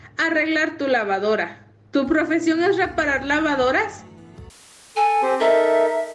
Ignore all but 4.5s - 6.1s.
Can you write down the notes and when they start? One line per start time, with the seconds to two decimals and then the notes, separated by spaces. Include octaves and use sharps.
4.96 A4 G#5
5.23 C4 G4 C5
5.40 D#4 A4 A#4 E5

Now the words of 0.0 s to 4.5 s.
arreglar tu lavadora. ¿Tu profesión es reparar lavadoras?